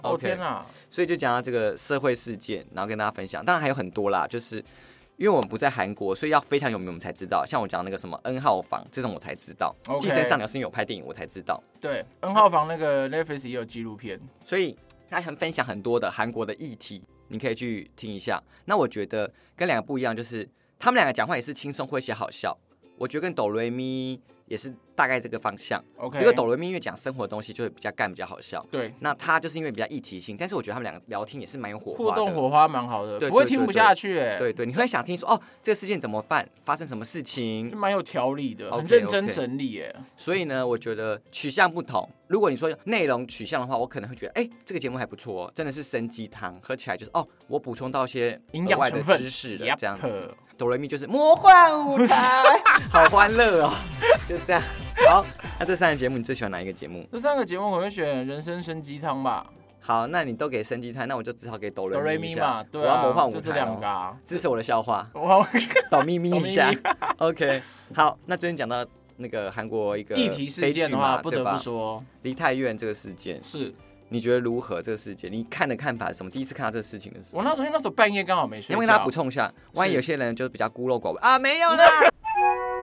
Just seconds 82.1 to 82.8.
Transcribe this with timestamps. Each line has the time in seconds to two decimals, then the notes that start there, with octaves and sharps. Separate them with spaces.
82.23 A5
82.34 F#4 B4 G#5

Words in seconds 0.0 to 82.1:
哦天哪！所以就讲到这个社会事件，然后跟大家分享。当然还有很多啦，就是因为我们不在韩国，所以要非常有名我们才知道。像我讲那个什么 N 号房这种我才知道寄生上流是因为有拍电影我才知道。对，N 号房那个 Netflix 也有纪录片，所以 他很分享很多的韩国的议题，你可以去听一下。那我觉得跟两个不一样，就是他们两个讲话也是轻松诙谐好笑。我觉得跟哆瑞咪也是大概这个方向。OK 这个哆瑞咪因为讲生活的东西就会比较干比较好笑。对，那他就是因为比较议题性，但是我觉得他们两个聊天也是蛮有火花的。互动火花蛮好的，对不会听不下去，哎，对对，你会想听说哦，这个事件怎么办？发生什么事情就？蛮有条理的，很 OK，认真整理，哎，所以呢，我觉得取向不同。如果你说内容取向的话，我可能会觉得，哎、这个节目还不错哦，真的是生鸡汤，喝起来就是哦，我补充到一些营养成分知识的这样子。哆来咪就是魔幻舞台，好欢乐哦，就这样。好，那这三个节目你最喜欢哪一个节目？这三个节目我会选人生生鸡汤吧，好，那你都给生鸡汤，那我就只好给哆哆瑞咪来咪一下。嘛，对我要啊，魔幻舞台、哦，就这两个啊，支持我的笑话，哇，抖咪咪一下。OK，好，那最近讲到那个韩国一个议题事件的话，不得不说。离太远这个事件，是你觉得如何？这个世界，你看的看法是什么？第一次看到这个事情的时候，我那时候那时候半夜刚好没睡觉，因为大家补充一下，万一有些人就是比较孤陋寡闻啊，没有啦，